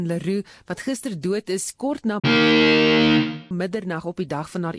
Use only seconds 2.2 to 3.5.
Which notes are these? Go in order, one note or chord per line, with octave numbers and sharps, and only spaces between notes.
D#3 A#3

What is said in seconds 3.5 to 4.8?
middernag op die dag van haar